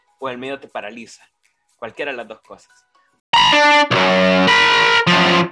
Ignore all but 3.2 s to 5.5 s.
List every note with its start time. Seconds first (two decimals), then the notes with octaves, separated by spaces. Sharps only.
3.34 A#5 B5
3.52 D4
3.91 B1 F#2
4.48 A#4 B5
5.07 F#2 F3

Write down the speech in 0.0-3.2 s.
o el miedo te paraliza. Cualquiera de las dos cosas.